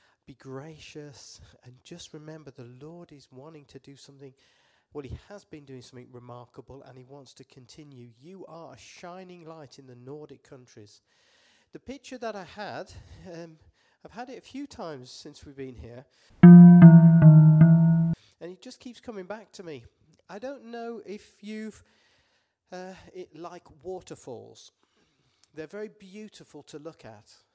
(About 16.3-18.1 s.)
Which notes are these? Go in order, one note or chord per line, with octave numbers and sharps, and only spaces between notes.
F3
E3
D#3
E3